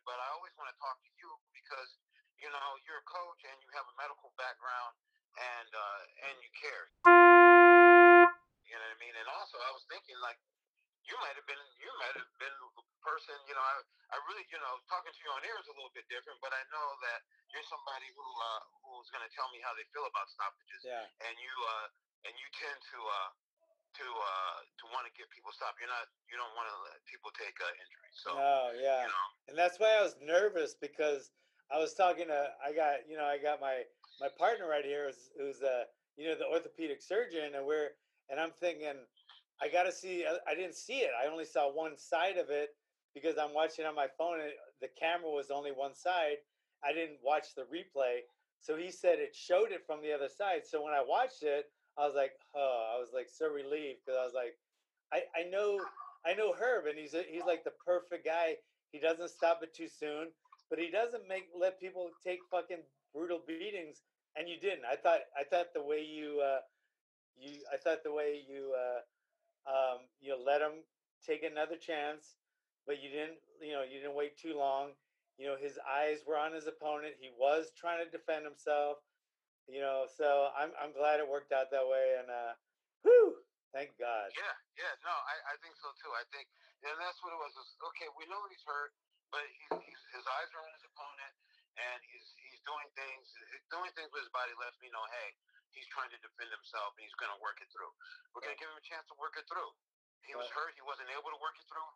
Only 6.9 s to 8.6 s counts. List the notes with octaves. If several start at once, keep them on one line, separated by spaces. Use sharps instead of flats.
F4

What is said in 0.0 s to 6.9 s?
But I always want to talk to you because, you know, you're a coach and you have a medical background, and uh, and you care.